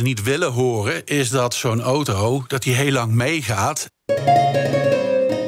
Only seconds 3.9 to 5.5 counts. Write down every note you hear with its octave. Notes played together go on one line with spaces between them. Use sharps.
C#5
C#3 D#5
F5
D#5
C4 C#5
D#5
C#5
C#5
G3 C5
D#4 D#5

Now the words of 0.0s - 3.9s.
niet willen horen, is dat zo'n auto dat die heel lang meegaat.